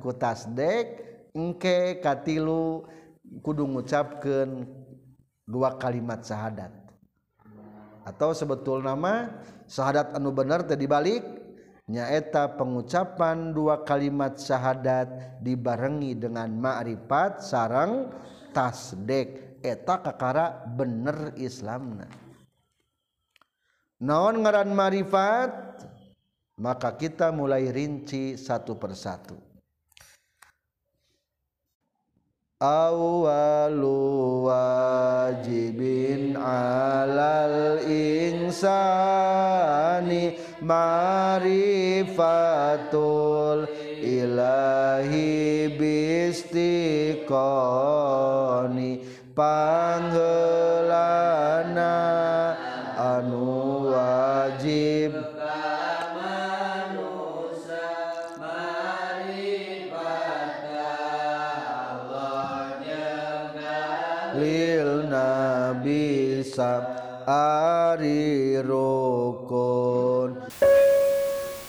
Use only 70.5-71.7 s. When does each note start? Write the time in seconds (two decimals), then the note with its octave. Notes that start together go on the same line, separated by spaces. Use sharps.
70.62 C#5